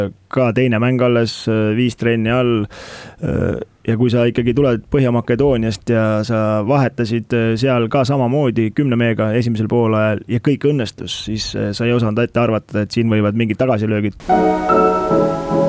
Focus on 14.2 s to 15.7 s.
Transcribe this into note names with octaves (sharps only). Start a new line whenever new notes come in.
F#3 A3 D#4 F#5
F#3 A3 D#4 E6
E3 G#3 C#4 E4
E3 G#3 C#4 E4